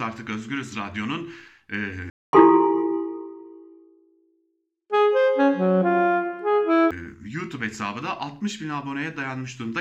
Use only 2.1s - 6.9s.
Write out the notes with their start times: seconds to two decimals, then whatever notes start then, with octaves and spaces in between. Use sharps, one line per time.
2.33 E4 F4 G4 A4 G#5 C6
4.92 G#4
5.15 C5
5.38 C#4
5.56 F#3
5.84 F4
6.43 G#4
6.65 E4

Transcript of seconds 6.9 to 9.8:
YouTube hesabı da 60 bin aboneye dayanmış durumda.